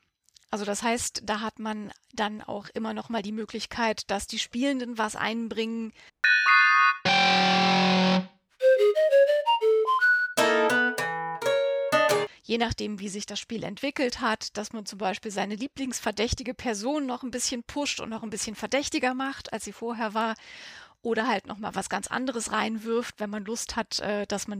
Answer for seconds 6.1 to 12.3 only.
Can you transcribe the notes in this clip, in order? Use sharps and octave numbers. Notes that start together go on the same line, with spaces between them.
F#6 G6 A6 A#6 D#7
C#6 D#6 A#6 C7 D#7
F#3 G5
C5
G#4
D#5
C#5
D5
A#5
A4
C6
F#6
A#3 D#4 E4 A4
B3
E3
A#4 C#5
D4 C#5 D#5
A#2 D#3 G#4 D5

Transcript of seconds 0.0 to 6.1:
Also das heißt, da hat man dann auch immer noch mal die Möglichkeit, dass die Spielenden was einbringen,